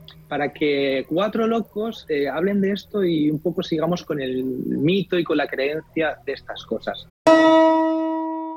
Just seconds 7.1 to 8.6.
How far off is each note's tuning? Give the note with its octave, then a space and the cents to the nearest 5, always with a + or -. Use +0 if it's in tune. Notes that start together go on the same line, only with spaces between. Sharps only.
E4 -45